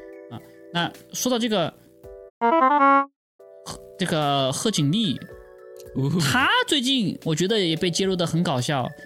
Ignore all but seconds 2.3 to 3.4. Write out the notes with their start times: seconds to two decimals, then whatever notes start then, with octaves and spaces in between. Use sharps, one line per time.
2.42 A#3
2.51 E4
2.61 C4
2.70 D4
2.79 C#4